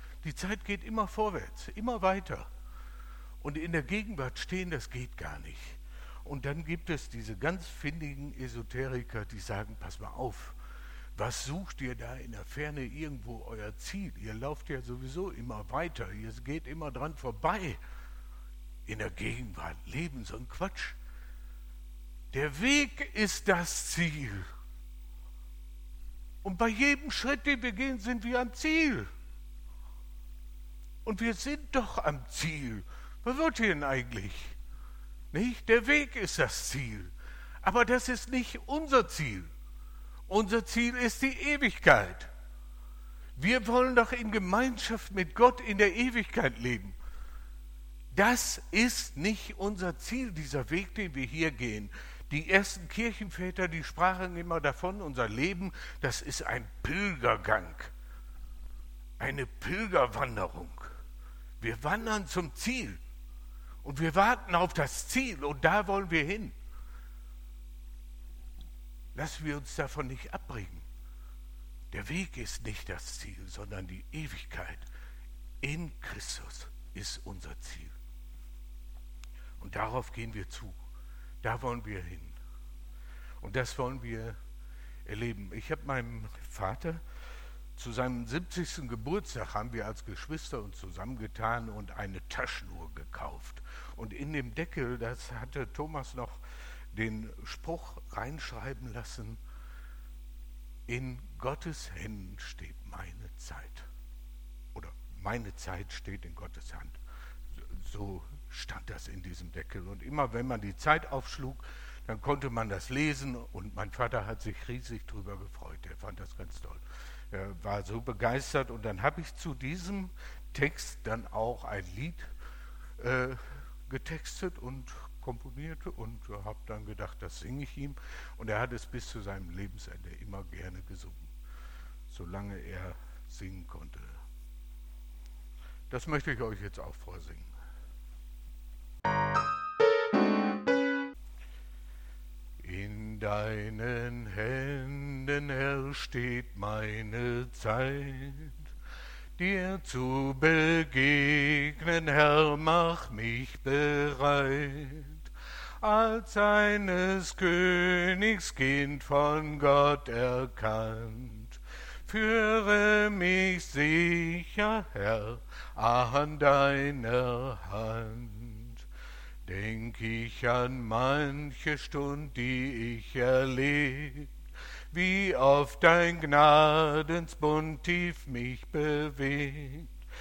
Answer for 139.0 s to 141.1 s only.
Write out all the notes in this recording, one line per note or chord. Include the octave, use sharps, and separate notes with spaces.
G1 A#5
D#6 E6 G6
A4 A#4 C#5
G#3 A3 C4 D4 D#4 F#4
C#4 B4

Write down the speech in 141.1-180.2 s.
In deinen Händen, Herr, steht meine Zeit. Dir zu begegnen, Herr, mach mich bereit. Als eines Königs Kind von Gott erkannt, führe mich sicher, Herr, an deiner Hand. Denk ich an manche Stund, die ich erlebt, wie oft dein Gnadensbund tief mich bewegt.